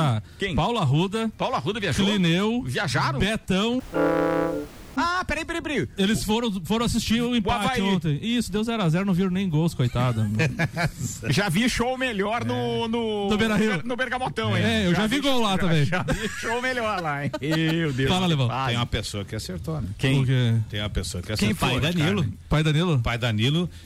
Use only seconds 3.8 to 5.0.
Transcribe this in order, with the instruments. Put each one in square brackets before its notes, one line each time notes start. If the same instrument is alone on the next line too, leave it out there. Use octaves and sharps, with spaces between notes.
[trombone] E3 [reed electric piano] D4 A4 F6 [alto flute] C5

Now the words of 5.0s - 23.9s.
Ah, peraí, peraí, peraí. Eles foram, foram assistir o empate Havaí. ontem. Isso, deu 0x0, não viram nem gols, coitada. Já vi show melhor no. No, No Beira-Rio. no Bergamotão, hein? É, eu já vi gol lá já- também. Já vi show melhor lá, hein? Meu Deus. Fala, Levão. Tem uma pessoa que acertou, né? Quem? Porque- Tem uma pessoa que Quem foi? Pai Danilo. Pai Danilo? Pai Danilo,